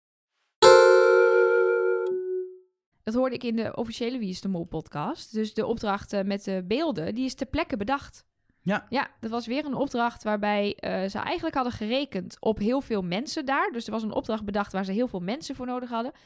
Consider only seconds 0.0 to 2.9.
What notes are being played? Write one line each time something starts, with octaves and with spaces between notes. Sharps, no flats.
F#4 A4 A#4 C5